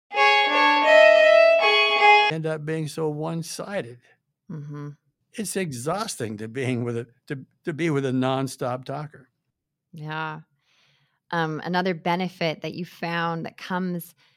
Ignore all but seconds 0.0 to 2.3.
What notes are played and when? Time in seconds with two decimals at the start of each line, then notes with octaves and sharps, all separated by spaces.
0.13 G#4 C#5
0.48 D4 C#5
0.84 D#5 E5
1.22 E5
1.60 G#4 C#6
1.97 G#4